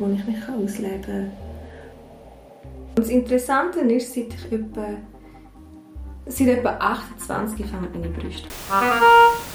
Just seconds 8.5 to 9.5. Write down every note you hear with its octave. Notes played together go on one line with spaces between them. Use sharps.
G3
B3
A#3
A#4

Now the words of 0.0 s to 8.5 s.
wo ich mich ausleben kann. Und das Interessante ist, seit ich etwa, seit etwa 28 fangen meine Brüste